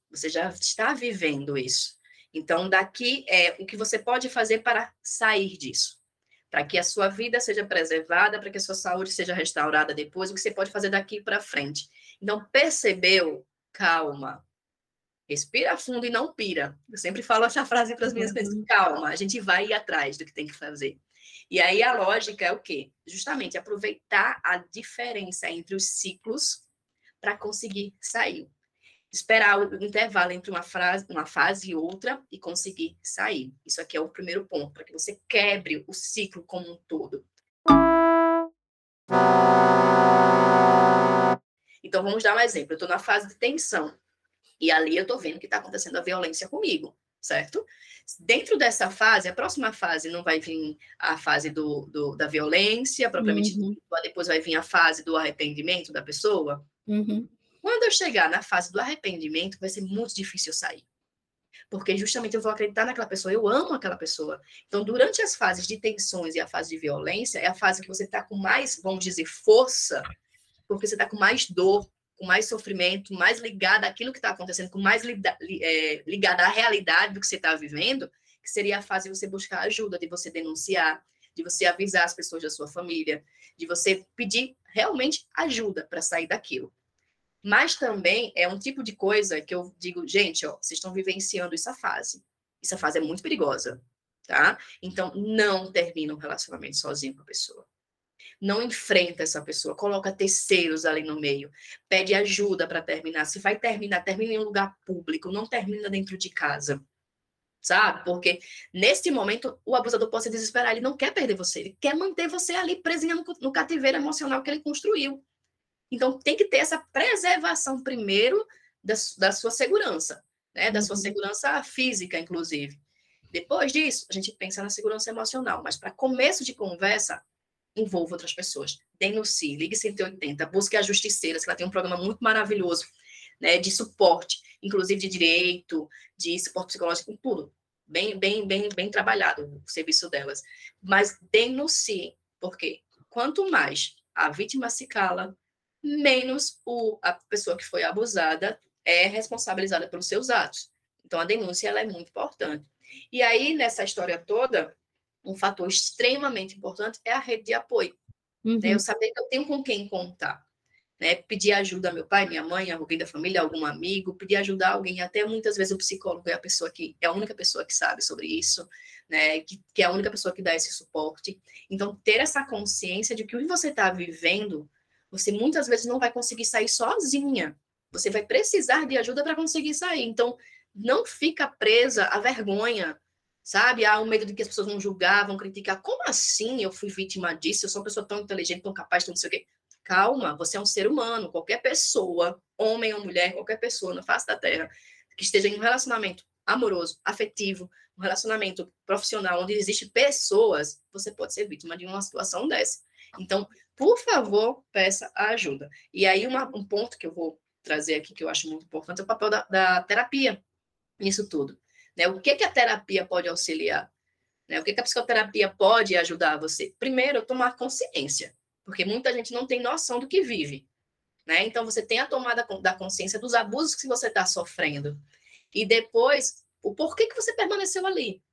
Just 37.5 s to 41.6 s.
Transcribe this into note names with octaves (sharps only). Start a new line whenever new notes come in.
G#1 C#4 E4 D6
C3 F#3 B3